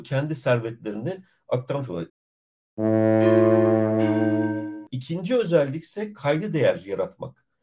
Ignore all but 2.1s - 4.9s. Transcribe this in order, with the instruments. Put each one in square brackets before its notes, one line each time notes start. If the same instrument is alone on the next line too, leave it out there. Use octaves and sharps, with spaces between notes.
[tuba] A2
[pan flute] F4
D#4